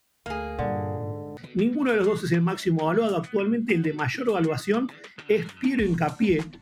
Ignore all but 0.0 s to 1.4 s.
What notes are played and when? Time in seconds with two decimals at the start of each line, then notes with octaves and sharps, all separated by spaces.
0.26 D2 A#3 G#4
0.59 G2 A#2 D3
0.93 G#2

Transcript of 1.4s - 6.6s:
ninguno de los dos es el máximo evaluado. Actualmente el de mayor evaluación es Piero Incapié,